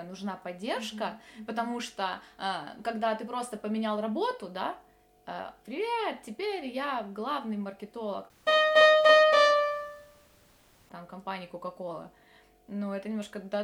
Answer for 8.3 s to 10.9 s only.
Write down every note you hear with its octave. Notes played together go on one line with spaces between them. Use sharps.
D#5
D#5
D#5
D5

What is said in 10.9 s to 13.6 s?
там компании Coca-Cola. Ну, это немножко да,